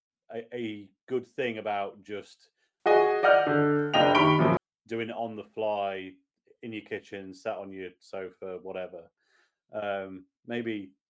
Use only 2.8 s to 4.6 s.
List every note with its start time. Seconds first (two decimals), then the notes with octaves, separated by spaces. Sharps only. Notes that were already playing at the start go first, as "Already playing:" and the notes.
2.86 F#4 G#4 D#5 G#5
3.23 D5 D#5 F#5 F6 G6
3.47 D3
3.94 F#1 D4 D#5 G5 F7
4.15 D#3 G4 B5 C#6 D7 G7
4.39 F#2 A#2 F3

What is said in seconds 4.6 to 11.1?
doing it on the fly in your kitchen, sat on your sofa, whatever. Um, maybe